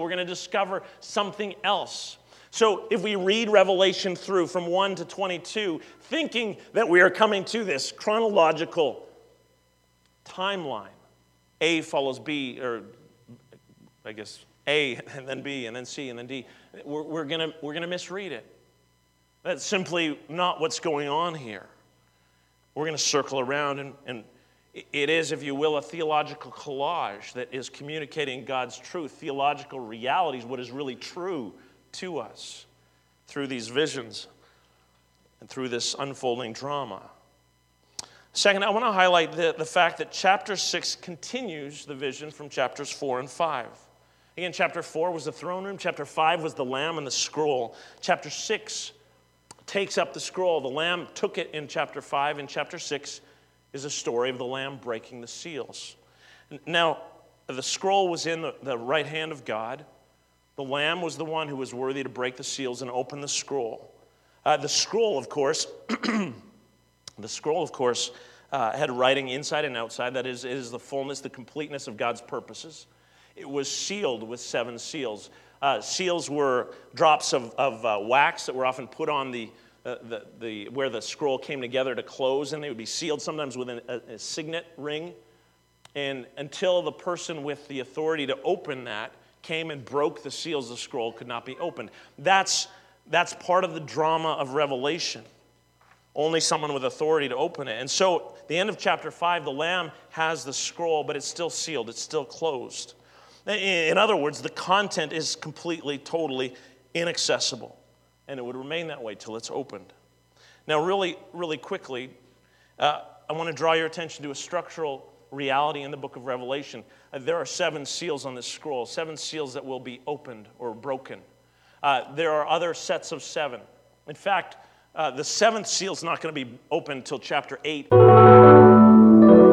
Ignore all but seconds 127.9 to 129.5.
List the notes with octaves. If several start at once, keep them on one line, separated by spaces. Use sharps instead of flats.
A2 F#4 B4
A4
A3 F#4
A4
A3 F#4 B4
D4 A4 D5
A3
A3
E4
E4
D5
F#3 F#4 B4